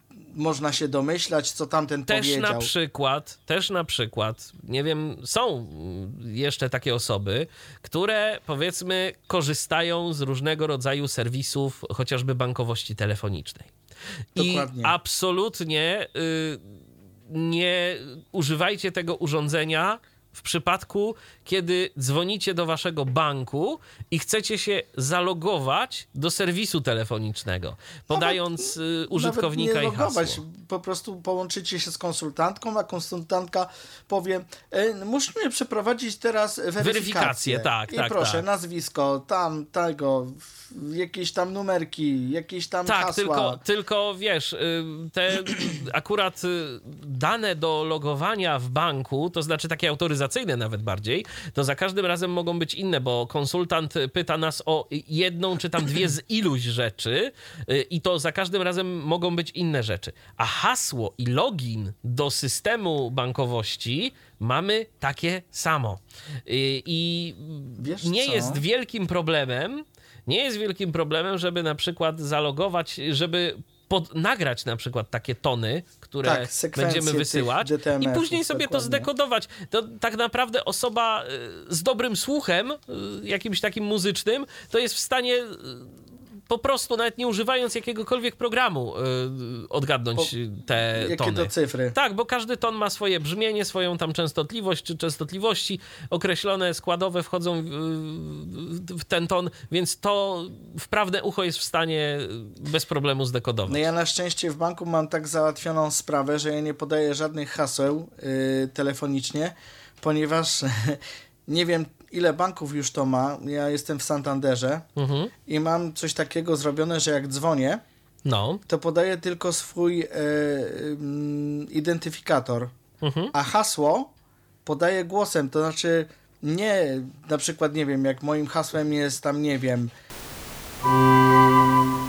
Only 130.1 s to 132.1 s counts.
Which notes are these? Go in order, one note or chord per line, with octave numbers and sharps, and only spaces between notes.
C3 G4 B5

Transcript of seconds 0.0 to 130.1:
można się domyślać, co tamten Też powiedział. na przykład, też na przykład, nie wiem, są mm, jeszcze takie osoby, które powiedzmy korzystają z różnego rodzaju serwisów, chociażby bankowości telefonicznej. I Dokładnie. absolutnie y, nie używajcie tego urządzenia w przypadku, kiedy dzwonicie do waszego banku i chcecie się zalogować do serwisu telefoniczego, podając y, użytkownika Nawet i nie logować, hasło. po prostu połączycie się z konsultantką, a konsultantka powie, e, musimy przeprowadzić teraz weryfikację. Weryfikację, tak, I tak, proszę, tak. nazwisko, tam, tego, jakieś tam numerki, jakieś tam Tak, hasła. tylko, tylko wiesz, y, te akurat y, dane do logowania w banku, to znaczy takie autoryzacyjne nawet bardziej, to za każdym razem mogą być inne, bo konsultant pyta nas o jedną czy tam dwie z iluś rzeczy y, i to za każdym razem mogą być inne rzeczy. A hasło i login do systemu bankowości mamy takie samo. Y, I Wiesz nie co? jest wielkim problemem, nie jest wielkim problemem, żeby na przykład zalogować, żeby pod, nagrać na przykład takie tony, które Tak, będziemy wysyłać i później sobie to dokładnie. zdekodować. To tak naprawdę osoba y, z dobrym słuchem, y, jakimś takim muzycznym, to jest w stanie y, po prostu, nawet nie używając jakiegokolwiek programu, y, odgadnąć Po- te Jakie tony. to cyfry? Tak, bo każdy ton ma swoje brzmienie, swoją tam częstotliwość czy częstotliwości określone, składowe wchodzą w, w- w ten ton, więc to wprawne ucho jest w stanie bez problemu zdekodować. No ja na szczęście w banku mam tak załatwioną sprawę, że ja nie podaję żadnych haseł y, telefonicznie, ponieważ nie wiem ile banków już to ma. Ja jestem w Santanderze Mhm. i mam coś takiego zrobione, że jak dzwonię, No. to podaję tylko swój e, ym, identyfikator, Mhm. a hasło podaję głosem, to znaczy nie, na przykład nie wiem, jak moim hasłem jest tam, nie wiem,